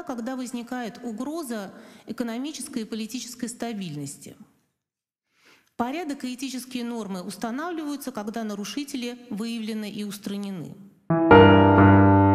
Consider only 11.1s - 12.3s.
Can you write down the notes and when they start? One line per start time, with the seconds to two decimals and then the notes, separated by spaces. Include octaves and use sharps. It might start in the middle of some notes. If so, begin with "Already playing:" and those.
Already playing: E3
11.31 G2 A#4
11.78 G2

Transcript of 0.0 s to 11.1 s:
когда возникает угроза экономической и политической стабильности. Порядок и этические нормы устанавливаются, когда нарушители выявлены и устранены.